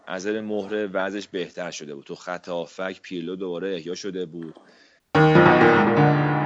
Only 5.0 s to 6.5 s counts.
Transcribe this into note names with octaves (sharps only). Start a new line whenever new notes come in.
D#2 D#3
F2 F3
B1 B2
A#2
G#2
A#2
D2 D3